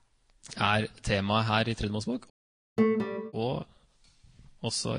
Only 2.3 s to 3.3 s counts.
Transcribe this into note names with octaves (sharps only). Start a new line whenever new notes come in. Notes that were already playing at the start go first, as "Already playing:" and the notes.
A3
G3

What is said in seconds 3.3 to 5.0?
og også